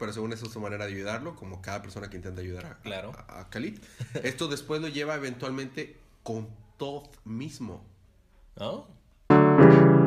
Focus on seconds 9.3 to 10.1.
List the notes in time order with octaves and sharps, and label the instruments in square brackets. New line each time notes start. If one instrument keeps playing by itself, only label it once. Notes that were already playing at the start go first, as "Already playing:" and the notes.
Already playing: [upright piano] D3 F#3 A3
C#3 E3 G3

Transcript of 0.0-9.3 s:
pero según eso es su manera de ayudarlo, como cada persona que intenta ayudar a, claro. a, Khalid. Esto después lo lleva eventualmente con Toth mismo. ¿Oh?